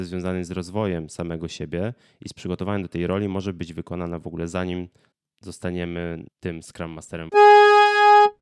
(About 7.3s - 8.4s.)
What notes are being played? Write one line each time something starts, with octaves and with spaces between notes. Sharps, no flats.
G#4 G#5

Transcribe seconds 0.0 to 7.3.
związanej z rozwojem samego siebie i z przygotowaniem do tej roli może być wykonana w ogóle zanim zostaniemy tym Scrum Masterem